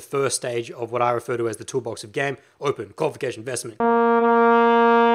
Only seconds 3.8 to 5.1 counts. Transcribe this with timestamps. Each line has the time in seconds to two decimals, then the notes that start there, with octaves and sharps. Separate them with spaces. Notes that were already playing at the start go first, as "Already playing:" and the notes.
Already playing: A#3
4.22 A#3